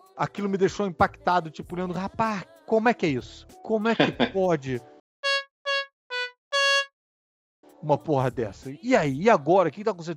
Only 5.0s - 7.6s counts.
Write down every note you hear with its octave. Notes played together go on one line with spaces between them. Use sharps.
C#5
C#5
B4
C#5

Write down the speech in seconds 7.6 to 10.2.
uma porra dessa? E aí, e agora? O que tá acontecendo?